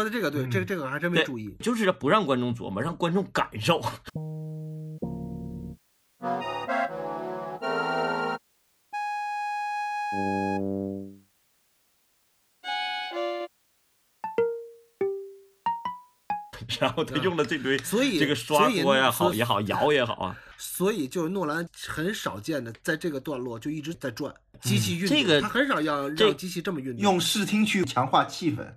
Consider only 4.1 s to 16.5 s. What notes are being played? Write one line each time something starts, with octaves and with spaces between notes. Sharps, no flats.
D#3
D1 C#3 F3 A#3
C#3 F#3 A#3 B3
D2 A2 E3 A#5 D#6
A#3 C4 C5 C#5 E5 F5
D2 E3 F#3
E2 A3 C4 A#4 F6
G#5
G2
F#5 G#5
F4 D5
A5
A#4
G4
A#5
B5
G#5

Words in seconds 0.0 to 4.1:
的这个对，这个这个还真没注意。就是不让观众琢磨，让观众感受，